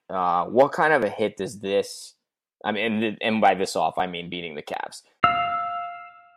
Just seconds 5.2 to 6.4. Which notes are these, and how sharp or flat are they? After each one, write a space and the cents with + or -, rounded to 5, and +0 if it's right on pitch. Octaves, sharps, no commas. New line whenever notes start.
F5 +0 E6 +0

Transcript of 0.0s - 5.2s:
uh, what kind of a hit does this? I mean, and, and by this off, I mean beating the Cavs.